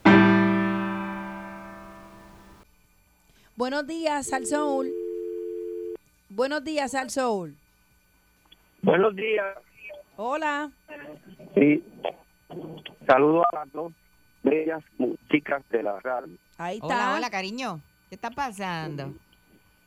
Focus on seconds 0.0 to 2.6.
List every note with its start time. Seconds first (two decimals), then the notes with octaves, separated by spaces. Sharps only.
0.05 A2 G3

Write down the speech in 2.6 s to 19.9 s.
Buenos días, Sal Soul. Buenos días, Sal Soul. Buenos días. Hola. Sí. Saludos a las dos bellas chicas de la radio. Ahí está. Hola, hola, cariño. ¿Qué está pasando?